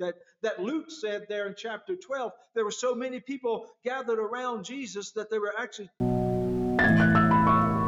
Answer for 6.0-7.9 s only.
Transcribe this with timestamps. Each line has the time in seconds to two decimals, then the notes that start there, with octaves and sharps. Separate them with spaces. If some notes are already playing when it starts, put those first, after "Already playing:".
Already playing: B2 F#3
6.79 A6
6.84 A2 E3 G#6
7.00 F#6
7.15 E6
7.31 B5
7.47 C#6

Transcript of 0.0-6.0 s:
that, that Luke said there in chapter 12. There were so many people gathered around Jesus that they were actually